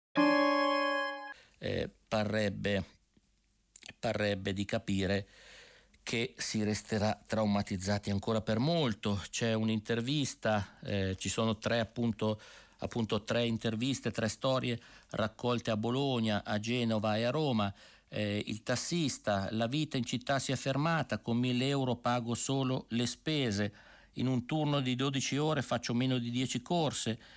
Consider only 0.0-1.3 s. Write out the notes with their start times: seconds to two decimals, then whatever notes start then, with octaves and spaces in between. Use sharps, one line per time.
0.17 D4 C#5 G#5 C6